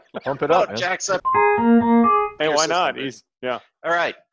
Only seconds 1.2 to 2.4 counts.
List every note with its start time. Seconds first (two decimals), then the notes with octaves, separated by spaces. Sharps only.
1.25 C6
1.35 G#4 A#5
1.57 A#3 A#5
1.81 A#3 A#5
2.03 G#4 D6